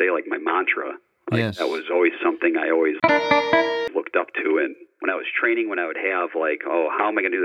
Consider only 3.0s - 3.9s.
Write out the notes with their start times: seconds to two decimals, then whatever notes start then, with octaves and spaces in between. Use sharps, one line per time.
3.04 E4
3.09 D4 A#4
3.31 D4
3.53 E4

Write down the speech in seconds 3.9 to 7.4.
looked up to, and when I was training, when I would have like, oh, how am I going to do